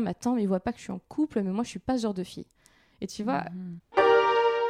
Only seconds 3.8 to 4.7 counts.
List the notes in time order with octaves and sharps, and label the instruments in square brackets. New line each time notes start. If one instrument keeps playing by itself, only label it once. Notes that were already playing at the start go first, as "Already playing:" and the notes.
[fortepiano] G4 D5 [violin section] A#4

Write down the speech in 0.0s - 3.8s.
mais attends, mais il voit pas que je suis en couple, mais moi, je suis pas ce genre de fille. Et tu vois, mhm.